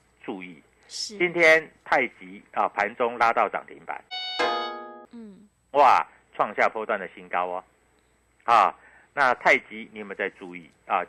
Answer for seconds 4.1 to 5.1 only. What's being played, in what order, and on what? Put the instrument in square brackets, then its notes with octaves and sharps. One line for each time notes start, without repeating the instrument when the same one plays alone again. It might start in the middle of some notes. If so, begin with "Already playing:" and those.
Already playing: [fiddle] F#5
[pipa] B2 A#3 F4 G#4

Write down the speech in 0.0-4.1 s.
注意。是，今天太极啊，盘中拉到涨停板。